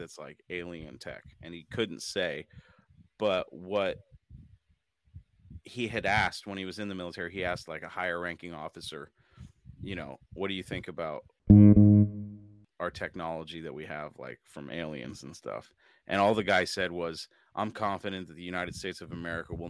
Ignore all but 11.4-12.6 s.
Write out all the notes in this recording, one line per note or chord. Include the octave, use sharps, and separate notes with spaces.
G#2
G#2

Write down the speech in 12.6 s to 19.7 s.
our technology that we have like from aliens and stuff. And all the guy said was i'm confident that the united states of america will